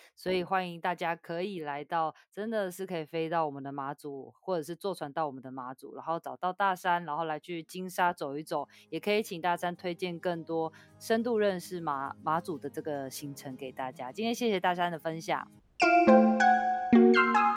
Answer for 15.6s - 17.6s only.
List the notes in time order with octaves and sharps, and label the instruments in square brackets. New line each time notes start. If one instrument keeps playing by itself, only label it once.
[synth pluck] E4 F4 F5 D7 E7
A3 C5 G5
F#5 G5 G#6
A#3 F#4
C6 E6 F6 G6 C7
G#5 D#6 E6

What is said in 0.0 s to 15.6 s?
所以欢迎大家可以来到，真的是可以飞到我们的马祖，或者是坐船到我们的马祖，然后找到大山，然后来去金沙走一走。也可以请大山推荐更多深度认识马马祖的这个行程给大家。今天谢谢大山的分享。